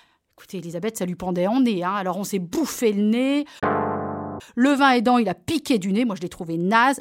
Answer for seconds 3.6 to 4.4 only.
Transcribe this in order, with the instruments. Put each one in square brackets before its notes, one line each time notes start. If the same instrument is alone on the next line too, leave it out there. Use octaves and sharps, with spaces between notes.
[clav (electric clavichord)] G2 D3 F3 G#3 A3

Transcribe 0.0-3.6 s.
Écoutez, Elisabeth, ça lui pendait en nez. Hein. Alors, on s'est bouffé le nez.